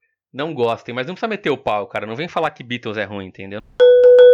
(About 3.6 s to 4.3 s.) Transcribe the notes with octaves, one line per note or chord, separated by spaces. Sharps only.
B4
B4
B4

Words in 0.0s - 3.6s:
não gostem, mas não precisa meter o pau, cara. Não vem falar que Beatles é ruim, entendeu?